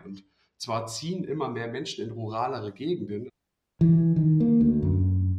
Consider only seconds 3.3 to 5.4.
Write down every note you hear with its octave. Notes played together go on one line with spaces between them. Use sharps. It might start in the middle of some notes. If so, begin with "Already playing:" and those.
E3
D#3
A#3
D2
F#2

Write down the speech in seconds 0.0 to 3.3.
Und zwar ziehen immer mehr Menschen in ruralere Gegenden,